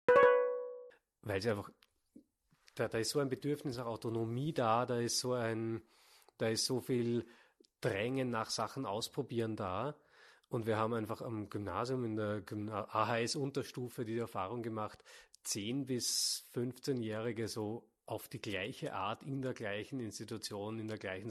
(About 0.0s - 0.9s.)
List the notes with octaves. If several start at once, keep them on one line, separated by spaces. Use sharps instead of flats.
B4
C#5
B4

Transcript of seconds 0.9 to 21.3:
weil sie einfach, da, da ist so ein Bedürfnis nach Autonomie da, da ist so ein, da ist so viel Drängen nach Sachen ausprobieren da. Und wir haben einfach am Gymnasium in der AHS-Unterstufe die Erfahrung gemacht, 10 bis 15-Jährige so auf die gleiche Art in der gleichen Institution, in der gleichen